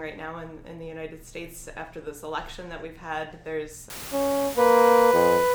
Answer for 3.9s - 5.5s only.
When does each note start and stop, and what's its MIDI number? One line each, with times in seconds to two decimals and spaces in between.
4.13 4.48 61
4.57 5.11 58
4.57 5.53 71
5.14 5.38 41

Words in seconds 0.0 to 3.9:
right now in, in the United States after this election that we've had. There's